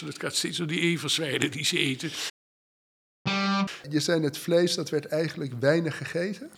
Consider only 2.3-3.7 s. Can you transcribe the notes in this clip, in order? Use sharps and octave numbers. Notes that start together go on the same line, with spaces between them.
G3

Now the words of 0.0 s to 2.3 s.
Het gaat steeds om die everzwijnen die ze eten.